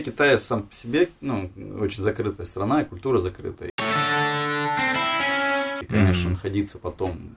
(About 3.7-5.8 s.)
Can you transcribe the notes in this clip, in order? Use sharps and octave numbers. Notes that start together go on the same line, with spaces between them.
A3 C#5
D3 A4
C4
E4
C#4